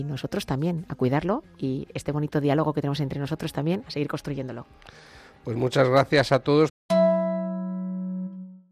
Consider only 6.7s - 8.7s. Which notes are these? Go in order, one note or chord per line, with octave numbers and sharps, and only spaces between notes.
F#3 E4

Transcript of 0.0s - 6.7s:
nosotros también a cuidarlo y este bonito diálogo que tenemos entre nosotros también a seguir construyéndolo. Pues muchas gracias a todos